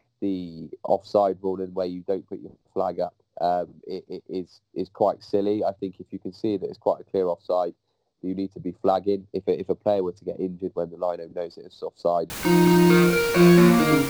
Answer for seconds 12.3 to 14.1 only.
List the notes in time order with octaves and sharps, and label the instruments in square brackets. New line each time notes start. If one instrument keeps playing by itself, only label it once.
[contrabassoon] F3 [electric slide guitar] D#4
[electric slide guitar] D#4
A#4
A#4
[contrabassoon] F3 [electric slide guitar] C#5
[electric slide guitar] A#3
[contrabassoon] D#3 [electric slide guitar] A#4
[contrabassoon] C#3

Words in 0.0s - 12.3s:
the offside rule and where you don't put your flag up um, it, it is is quite silly. I think if you can see that it's quite a clear offside, you need to be flagging. If a, if a player were to get injured when the lino knows it's offside